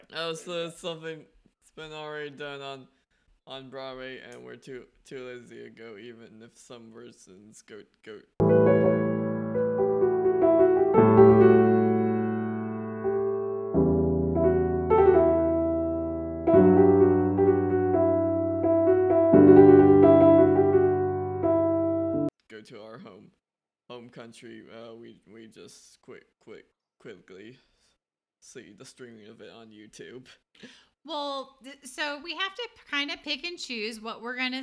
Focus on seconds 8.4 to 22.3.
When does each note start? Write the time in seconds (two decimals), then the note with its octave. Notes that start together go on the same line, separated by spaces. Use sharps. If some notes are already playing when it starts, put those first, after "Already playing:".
Already playing: A2 E3 G3
8.49 B4
8.66 C#5
8.84 C#5
9.54 B4
9.78 G4
10.01 F#4
10.25 F#4
10.42 E4
10.59 F#4
10.76 G4
10.94 A2 G3 A4
11.17 G4
11.29 G4
11.41 F#4
13.04 G4
13.74 E2 C#3 E3 G3
14.35 E4
14.44 F#4
14.90 A4
14.98 G4
15.06 F#4
15.14 E4
16.47 E4
16.53 G2 F#3 F#4
16.77 G4
17.00 F#4
17.38 G4
17.47 F#4
17.70 F#4
17.94 E4
18.63 E4
18.87 F#4
19.10 E4
19.33 G2 D3 G3 F#4
19.47 F#4
19.56 G4
19.68 F#4
19.79 G4
20.03 E4
20.21 E4
20.38 F#4
20.55 G4
20.73 F#4
21.43 E4
22.14 D3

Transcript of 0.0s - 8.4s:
oh, so it's something it's been already done on on Broadway, and we're too too lazy to go. Even if some versions go go